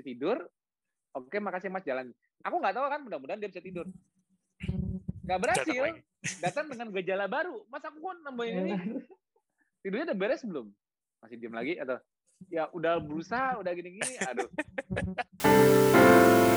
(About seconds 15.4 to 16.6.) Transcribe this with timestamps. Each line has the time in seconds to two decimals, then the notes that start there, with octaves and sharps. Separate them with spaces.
15.44 C3 G3 D4 A4
15.94 A2 G3 C4 F4 A4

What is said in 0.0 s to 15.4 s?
tidur. Oke makasih mas jalan. Aku nggak tahu kan mudah-mudahan dia bisa tidur. Nggak berhasil datang dengan gejala baru. Mas aku kok nambahin ini. Tidurnya udah beres belum? Masih diam lagi atau ya udah berusaha udah gini-gini aduh.